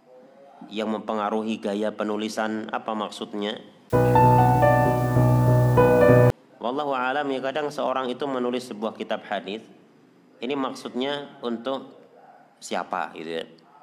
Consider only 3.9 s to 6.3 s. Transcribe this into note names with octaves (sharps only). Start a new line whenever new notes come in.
B1 B4
A5
B2
F#5
B1
D5
B2
B1
B2
B1 B4
D5
B2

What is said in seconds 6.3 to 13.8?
Wallahu alam ya kadang seorang itu menulis sebuah kitab hadis ini maksudnya untuk siapa gitu ya?